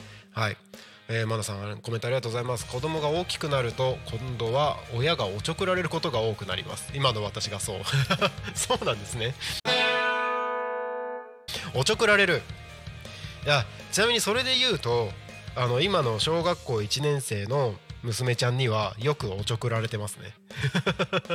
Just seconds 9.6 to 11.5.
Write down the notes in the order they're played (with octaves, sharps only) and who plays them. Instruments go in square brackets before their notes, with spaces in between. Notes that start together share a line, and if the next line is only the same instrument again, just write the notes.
[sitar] A3 B3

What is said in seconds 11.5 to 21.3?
おちょくられる。いやちなみにそれで言うと あの今の小学校1年生の娘ちゃんにはよくおちょくられてますね。